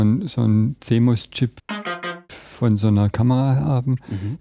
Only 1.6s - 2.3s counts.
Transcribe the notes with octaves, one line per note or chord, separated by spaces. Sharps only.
G#3
F3
F3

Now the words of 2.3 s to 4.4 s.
von so einer Kamera haben, mhm.